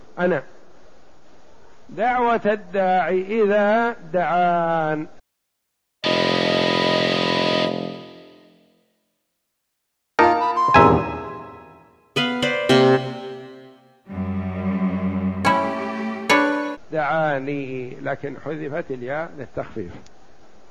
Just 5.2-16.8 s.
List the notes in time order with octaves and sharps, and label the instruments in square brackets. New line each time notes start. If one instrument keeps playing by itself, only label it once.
[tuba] F1 [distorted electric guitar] D3 F3 [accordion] D#5 B5
[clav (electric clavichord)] A#3 D#4 A#4 [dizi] F4 [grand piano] F5 A5
[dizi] B5
C6
[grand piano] D#1 E2 A#5 [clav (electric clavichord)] G#1 E5 G#5
[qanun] B3 B4 F5
B4 C5 D5
C3 A#3
[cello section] F#2 G3
[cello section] A3 G4 [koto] C#4 E4
[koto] D4 B4 C#5